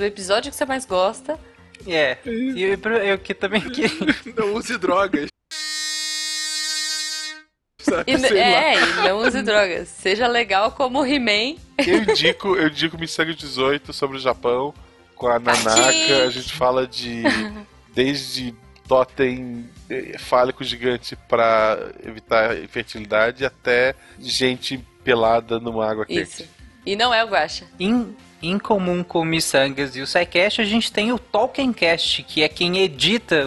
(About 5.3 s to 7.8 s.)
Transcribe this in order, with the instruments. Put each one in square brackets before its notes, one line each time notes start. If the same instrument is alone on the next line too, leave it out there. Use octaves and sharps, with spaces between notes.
[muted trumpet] D#4